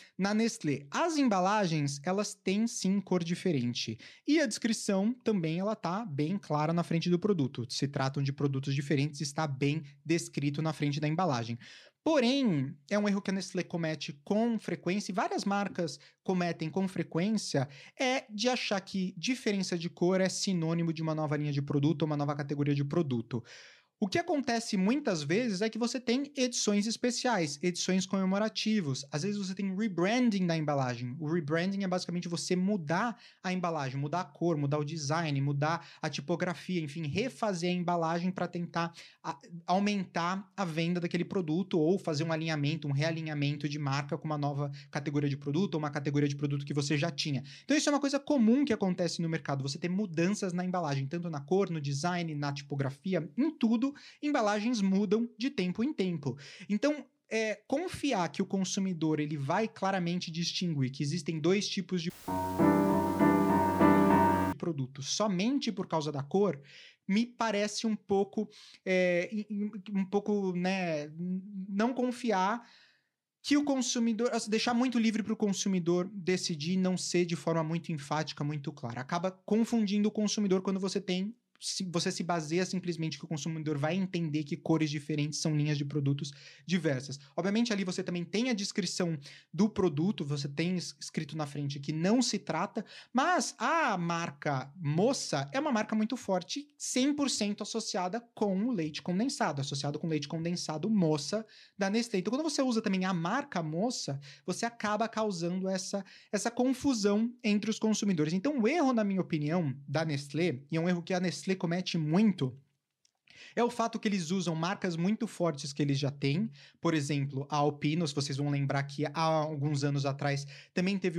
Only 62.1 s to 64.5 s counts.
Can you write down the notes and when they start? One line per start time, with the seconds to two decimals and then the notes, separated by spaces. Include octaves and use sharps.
62.28 F#2
62.59 E3 G3 D4
62.89 F#2
63.19 E3 G3 D4
63.49 F#2
63.79 E3 G3 D4
64.10 F#2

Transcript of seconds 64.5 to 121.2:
produtos somente por causa da cor me parece um pouco é, um pouco né não confiar que o consumidor assim, deixar muito livre para o consumidor decidir não ser de forma muito enfática muito clara acaba confundindo o consumidor quando você tem você se baseia simplesmente que o consumidor vai entender que cores diferentes são linhas de produtos diversas. Obviamente, ali você também tem a descrição do produto, você tem escrito na frente que não se trata, mas a marca Moça é uma marca muito forte, 100% associada com o leite condensado, associado com leite condensado Moça da Nestlé. Então, quando você usa também a marca Moça, você acaba causando essa, essa confusão entre os consumidores. Então, o erro, na minha opinião, da Nestlé, e é um erro que a Nestlé comete muito, é o fato que eles usam marcas muito fortes que eles já têm. Por exemplo, a Alpino, se vocês vão lembrar que há alguns anos atrás também teve